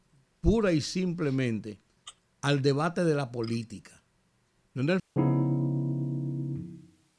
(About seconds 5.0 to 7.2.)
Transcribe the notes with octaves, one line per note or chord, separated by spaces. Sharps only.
C#3 F3 B3 D#4 E4